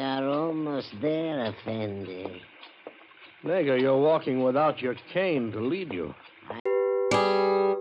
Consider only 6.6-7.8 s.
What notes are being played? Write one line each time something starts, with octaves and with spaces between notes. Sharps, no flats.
G4 B4
G3 G#4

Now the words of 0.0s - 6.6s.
are almost there, Effendi. Nega, you're walking without your cane to lead you. I